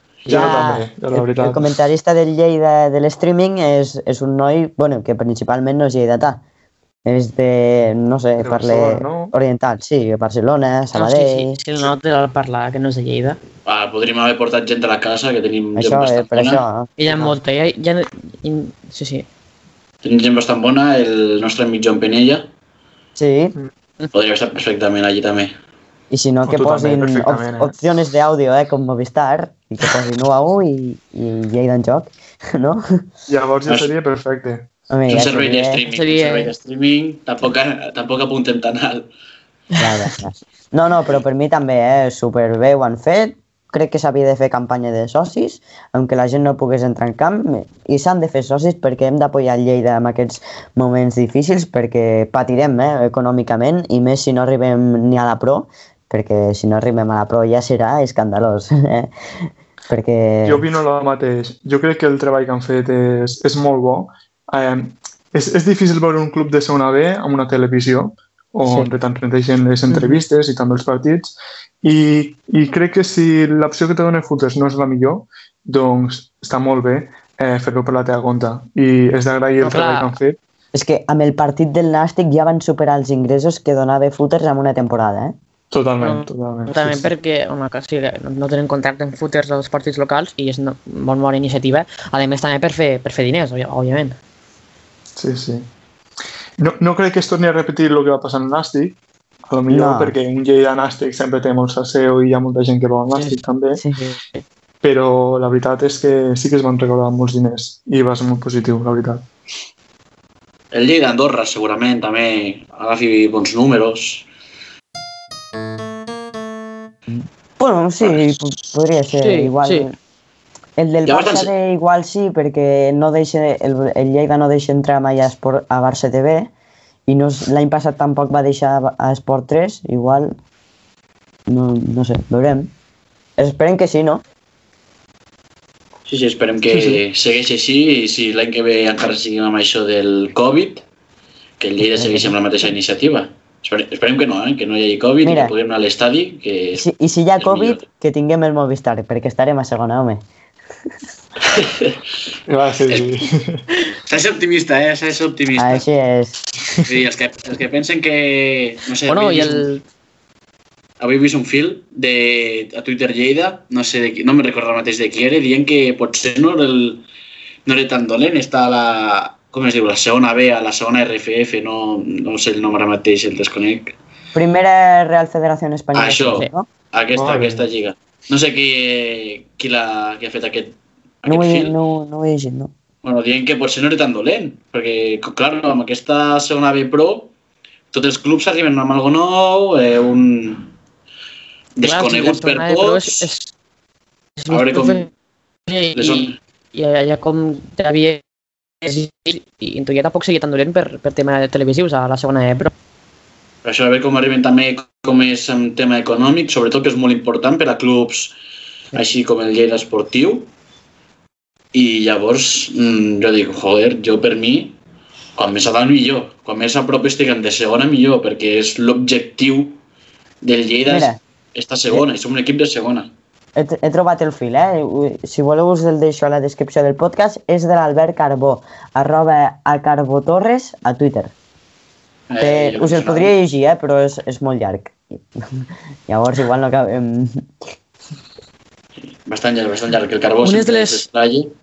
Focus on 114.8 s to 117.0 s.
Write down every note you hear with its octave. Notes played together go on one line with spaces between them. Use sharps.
F5
D#5
A2
A3
A#3
A3